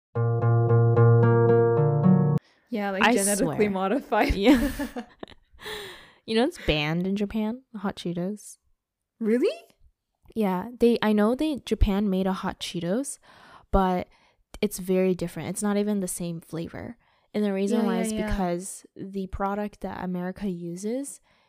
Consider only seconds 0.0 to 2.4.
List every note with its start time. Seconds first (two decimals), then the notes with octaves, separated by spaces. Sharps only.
0.15 A#2
0.42 A#2
0.69 A#2
0.96 A#2
1.23 A#3
1.49 A#3
1.77 D3
2.03 F#3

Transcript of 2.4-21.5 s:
Yeah, like I genetically swear. modified. Yeah. you know it's banned in Japan, hot Cheetos. Really? Yeah, they I know they Japan made a hot Cheetos, but it's very different. It's not even the same flavor. And the reason Yeah, why yeah, is yeah. because the product that America uses